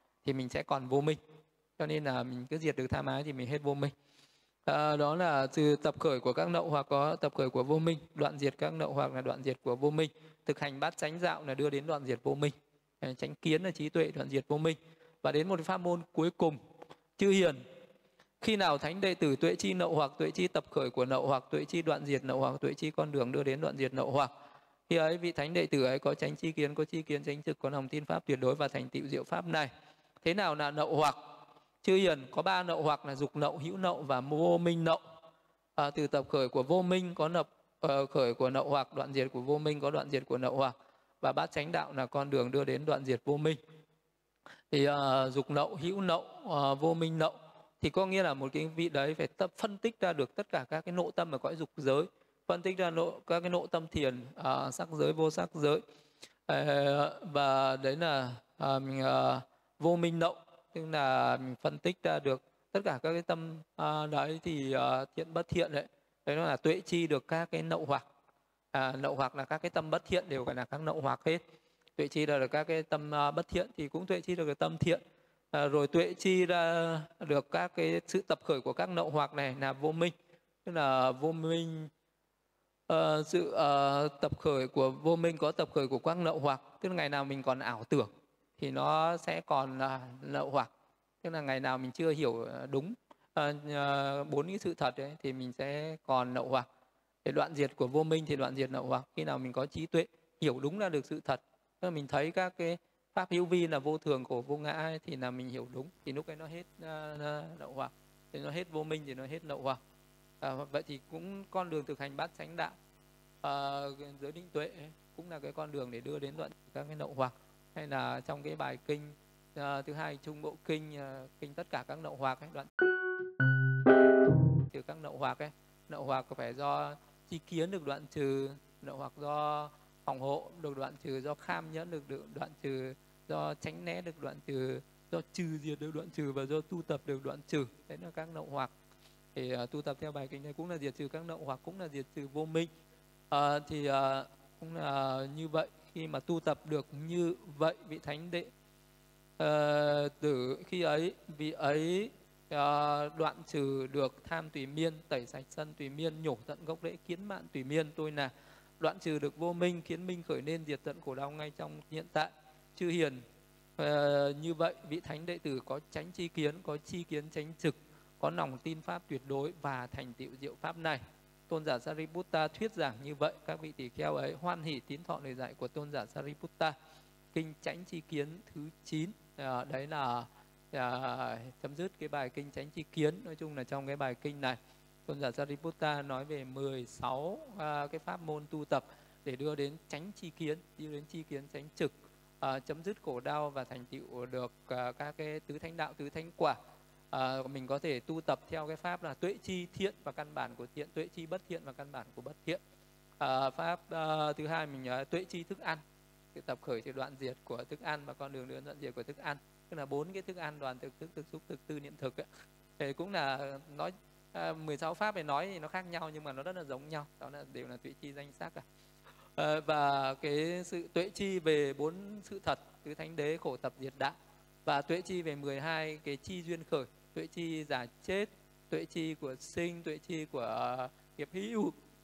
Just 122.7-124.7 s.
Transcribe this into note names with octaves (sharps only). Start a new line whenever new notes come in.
F#4 F#6
C3 F#6
C4 G4 G#4 D#5 E5 F#6
F#2 C3 D#3 E3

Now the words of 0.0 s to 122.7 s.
thì mình sẽ còn vô minh. Cho nên là mình cứ diệt được tham ái thì mình hết vô minh. À, đó là từ tập khởi của các nậu hoặc có tập khởi của vô minh. Đoạn diệt các nậu hoặc là đoạn diệt của vô minh. Thực hành bát chánh dạo là đưa đến đoạn diệt vô minh. Ờ, Tránh kiến là trí tuệ đoạn diệt vô minh. Và đến một pháp môn cuối cùng chư hiền. Khi nào thánh đệ tử tuệ chi nậu hoặc tuệ chi tập khởi của nậu hoặc tuệ chi đoạn diệt nậu hoặc tuệ chi con đường đưa đến đoạn diệt nậu hoặc khi ấy vị thánh đệ tử ấy có tránh chi kiến có chi kiến tránh trực có lòng tin pháp tuyệt đối và thành tựu diệu pháp này. Thế nào là nậu hoặc? Chư hiền có ba nậu hoặc là dục nậu hữu nậu và vô minh nậu. À, từ tập khởi của vô minh có nập uh, khởi của nậu hoặc đoạn diệt của vô minh có đoạn diệt của nậu hoặc. Và bát chánh đạo là con đường đưa đến đoạn diệt vô minh. Thì uh, dục nậu hữu nậu uh, vô minh nậu thì có nghĩa là một cái vị đấy phải tập phân tích ra được tất cả các cái nội tâm ở cõi dục giới phân tích ra nội các cái nội tâm thiền à, sắc giới vô sắc giới. À, và đấy là à, mình, à, vô minh động. Tức là mình phân tích ra được tất cả các cái tâm à, đấy thì à, thiện bất thiện đấy. Đấy nó là tuệ chi được các cái nậu hoặc. À, nậu hoặc là các cái tâm bất thiện đều gọi là các nậu hoặc hết. Tuệ chi là được các cái tâm à, bất thiện thì cũng tuệ chi được cái tâm thiện. À, rồi tuệ chi ra được các cái sự tập khởi của các nậu hoặc này là vô minh. Tức là vô minh uh, sự uh, tập khởi của vô minh có tập khởi của quang lậu hoặc tức là ngày nào mình còn ảo tưởng thì nó sẽ còn là lậu hoặc tức là ngày nào mình chưa hiểu ờ, đúng. Bốn uh, cái sự thật ấy, thì mình sẽ còn lậu hoặc. Để đoạn diệt của vô minh thì đoạn diệt lậu hoặc khi nào mình có trí tuệ hiểu đúng là được sự thật. Tức là mình thấy các cái pháp hữu vi là vô thường của vô ngã ấy, thì là mình hiểu đúng. Thì lúc ấy nó hết uh, lậu hoặc. Thì nó hết vô minh thì nó hết lậu hoặc à, vậy thì cũng con đường thực hành bát chánh đạo à, giới định tuệ ấy, cũng là cái con đường để đưa đến đoạn các cái nậu hoặc. Hay là trong cái bài kinh à, thứ hai trung bộ kinh à, kinh tất cả các nậu hoặc ấy, đoạn